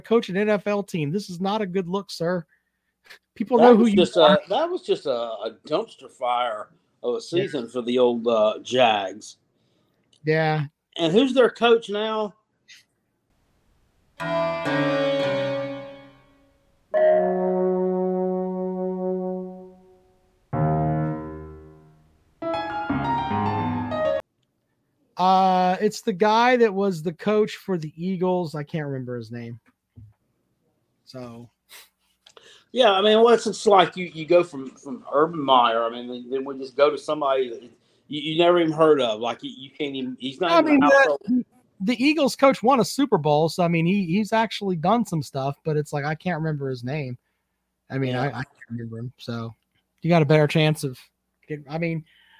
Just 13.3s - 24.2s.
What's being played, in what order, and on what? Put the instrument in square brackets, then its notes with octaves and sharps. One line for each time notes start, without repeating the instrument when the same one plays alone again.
[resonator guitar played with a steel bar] E2 [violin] D4
[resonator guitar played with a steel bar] D3 C4 D#4 [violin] C#4
[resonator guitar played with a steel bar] C3 G3
[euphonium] F#3 [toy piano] D#5 F5
[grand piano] D#2
[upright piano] E4
G#5
F6
C#2
A#5
G5
G#2
A5
E2
G#5
D#5
C#5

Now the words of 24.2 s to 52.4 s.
Uh it's the guy that was the coach for the Eagles. I can't remember his name. So Yeah, I mean, well, it's, like you, you go from from Urban Meyer. I mean, then- then we just go to somebody that you, you never even heard of. Like you, you can't even. He's not I even mean, that, the Eagles coach won a Super Bowl, so I mean he he's actually done some stuff, but it's like I can't remember his name. I mean, I, I can't remember him. So you got a better chance of getting I mean,